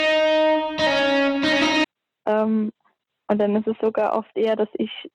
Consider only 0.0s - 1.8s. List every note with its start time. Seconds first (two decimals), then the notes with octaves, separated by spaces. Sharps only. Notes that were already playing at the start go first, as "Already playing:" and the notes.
Already playing: D#4
0.79 D#4
0.87 C#4
1.43 D#4
1.52 C#4
1.61 D#4